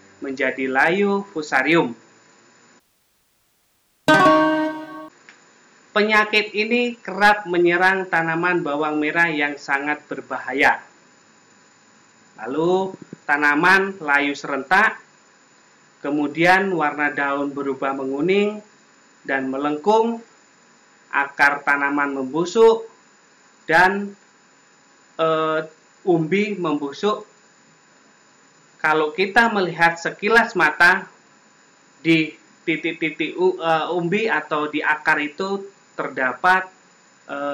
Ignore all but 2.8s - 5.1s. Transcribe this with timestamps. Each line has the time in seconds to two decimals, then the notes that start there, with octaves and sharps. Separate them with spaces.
4.08 D#4
4.14 G3
4.20 F#4
4.25 D#4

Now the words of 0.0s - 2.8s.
menjadi layu fusarium